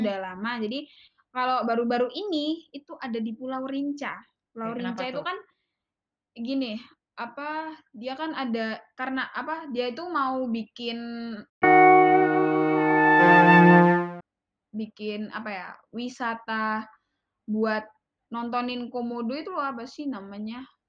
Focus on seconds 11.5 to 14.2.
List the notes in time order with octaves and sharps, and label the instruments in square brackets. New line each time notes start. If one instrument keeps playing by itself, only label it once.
[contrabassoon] D#3 [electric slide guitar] F#4
[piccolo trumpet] A5
[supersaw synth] F3